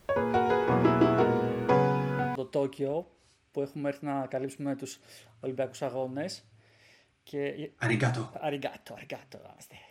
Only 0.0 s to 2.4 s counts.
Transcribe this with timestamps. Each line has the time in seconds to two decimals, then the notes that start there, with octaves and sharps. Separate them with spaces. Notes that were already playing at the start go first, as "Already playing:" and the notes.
0.09 C#5
0.16 A#2 A#3 G#4 B4
0.34 F#4 A#4
0.45 A#4
0.50 G#4 B4
0.67 E2 B2 F#3 A#3 G#4 B4
0.84 E4 G#4
1.01 E4 G#4
1.18 A#2 G#3 B3 F#4 A#4
1.69 C#3 F#3 B3 G#4 B4
2.19 B3